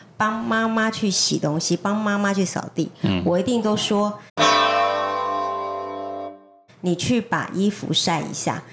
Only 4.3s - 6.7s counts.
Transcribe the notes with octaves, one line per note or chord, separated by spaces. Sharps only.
G2 A3 C4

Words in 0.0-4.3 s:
帮妈妈去洗东西，帮妈妈去扫地。嗯。我一定都说。